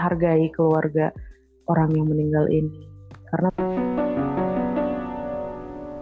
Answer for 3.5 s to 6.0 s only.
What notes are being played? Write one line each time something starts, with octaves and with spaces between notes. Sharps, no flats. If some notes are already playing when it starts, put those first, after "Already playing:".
F#3
B3
D4
C#3
F#3
B3
D4